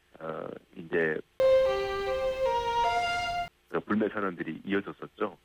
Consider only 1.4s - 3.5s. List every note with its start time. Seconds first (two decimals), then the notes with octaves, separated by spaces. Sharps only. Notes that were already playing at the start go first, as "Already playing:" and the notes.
Already playing: C5
1.68 G4
2.07 C5
2.45 A#4
2.84 F5